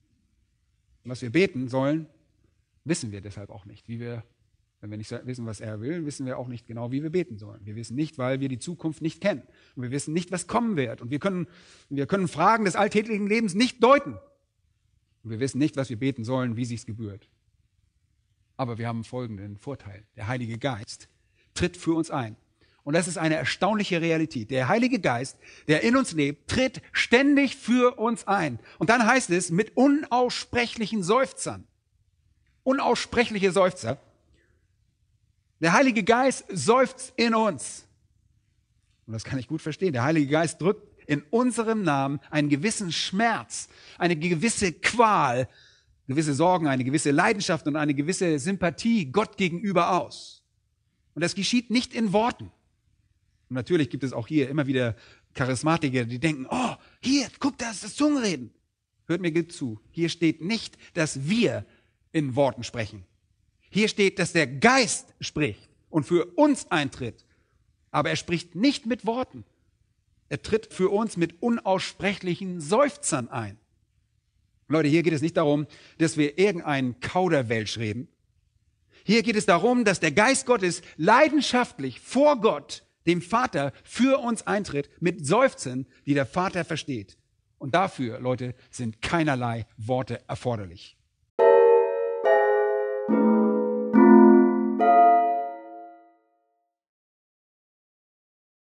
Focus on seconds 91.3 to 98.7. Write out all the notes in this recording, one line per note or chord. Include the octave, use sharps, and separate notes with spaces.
G4 A#4 C#5 E5 A5
G#4 C5 E5 G#5
A3 C#4 E4 G#4 B4
A3 C4 F4
E4 A4 C#5 F5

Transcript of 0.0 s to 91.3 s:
Und was wir beten sollen, wissen wir deshalb auch nicht, wie wir, wenn wir nicht wissen, was er will, wissen wir auch nicht genau, wie wir beten sollen. Wir wissen nicht, weil wir die Zukunft nicht kennen. Und wir wissen nicht, was kommen wird. Und wir können, wir können Fragen des alltäglichen Lebens nicht deuten. Und wir wissen nicht, was wir beten sollen, wie sich's gebührt. Aber wir haben folgenden Vorteil. Der Heilige Geist tritt für uns ein. Und das ist eine erstaunliche Realität. Der Heilige Geist, der in uns lebt, tritt ständig für uns ein. Und dann heißt es mit unaussprechlichen Seufzern unaussprechliche Seufzer. Der Heilige Geist seufzt in uns. Und das kann ich gut verstehen. Der Heilige Geist drückt in unserem Namen einen gewissen Schmerz, eine gewisse Qual, gewisse Sorgen, eine gewisse Leidenschaft und eine gewisse Sympathie Gott gegenüber aus. Und das geschieht nicht in Worten. Und natürlich gibt es auch hier immer wieder Charismatiker, die denken, oh, hier, guck, da ist das Zungenreden. Hört mir gut zu. Hier steht nicht, dass wir in Worten sprechen. Hier steht, dass der Geist spricht und für uns eintritt. Aber er spricht nicht mit Worten. Er tritt für uns mit unaussprechlichen Seufzern ein. Leute, hier geht es nicht darum, dass wir irgendeinen Kauderwelsch reden. Hier geht es darum, dass der Geist Gottes leidenschaftlich vor Gott, dem Vater, für uns eintritt mit Seufzen, die der Vater versteht. Und dafür, Leute, sind keinerlei Worte erforderlich.